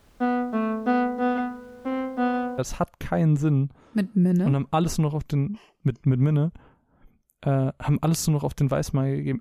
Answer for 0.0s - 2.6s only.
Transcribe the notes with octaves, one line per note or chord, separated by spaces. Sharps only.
B3
A3
B3
B3
C4
B3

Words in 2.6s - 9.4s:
Das hat keinen Sinn. Mit Minne. Und haben alles nur noch auf den, mit, mit Minne, äh, haben alles nur noch auf den Weißmagier gegeben.